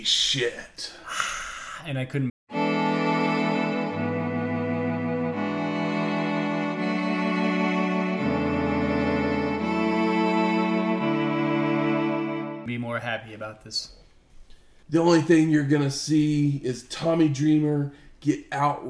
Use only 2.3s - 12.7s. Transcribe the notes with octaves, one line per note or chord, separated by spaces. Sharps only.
E3 G#3 B3 D4 A4
G#2 E3 B3
E3 G#3 D4 F#4
F#3 A3 D4 F#4
E2 C#3 G#3 D4 A4
F#3 A3 E4 A4
D3 A3 E4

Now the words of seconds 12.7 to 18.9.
be more happy about this. The only thing you're gonna see is Tommy Dreamer get out